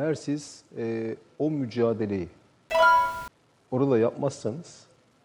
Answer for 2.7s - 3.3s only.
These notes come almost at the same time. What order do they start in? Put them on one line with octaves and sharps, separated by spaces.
E5 B5 C#5 F6